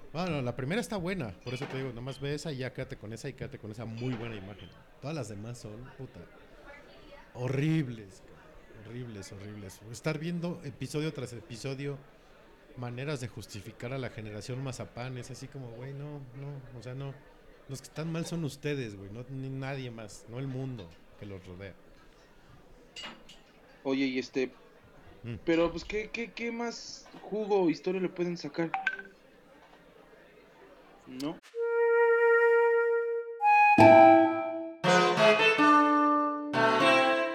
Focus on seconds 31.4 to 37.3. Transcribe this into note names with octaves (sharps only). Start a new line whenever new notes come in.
A#4
G#5
E4 G5 A5
F3 G#3 B4
G#3 G#4
A4 B4
D4
B2 A3
C4 E4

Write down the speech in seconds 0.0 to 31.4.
Bueno, la primera está buena, por eso te digo, nomás ve esa y ya quédate con esa y quédate con esa muy buena imagen. Todas las demás son, puta, horribles, cabrón, horribles, horribles. Estar viendo episodio tras episodio maneras de justificar a la generación mazapán es así como, güey, no, no, o sea, no. Los que están mal son ustedes, güey, no ni nadie más, no el mundo que los rodea. Oye, y este. Mm. Pero, pues, ¿qué, qué, ¿qué más jugo o historia le pueden sacar? ¿No?